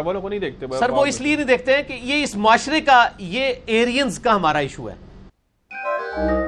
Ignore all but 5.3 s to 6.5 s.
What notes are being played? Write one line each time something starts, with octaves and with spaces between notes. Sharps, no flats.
C4 F#5 G6 D7 D#7
F4 C5 D5 E5
G4 A#4 F#5 G#6
C2 D#4 D#5 G#5
C5 D#6 A#6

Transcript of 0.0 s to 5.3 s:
والوں کو نہیں دیکھتے۔ سر وہ اس لیے نہیں دیکھتے ہیں کہ یہ اس معاشرے کا یہ ایرینز کا ہمارا ایشو ہے۔